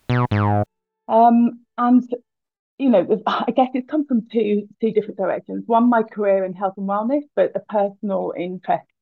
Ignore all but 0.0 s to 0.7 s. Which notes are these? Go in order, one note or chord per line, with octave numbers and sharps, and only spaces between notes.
B2
G#2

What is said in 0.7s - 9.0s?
Um, and you know, I guess it's come from two two different directions. One, my career in health and wellness, but a personal interest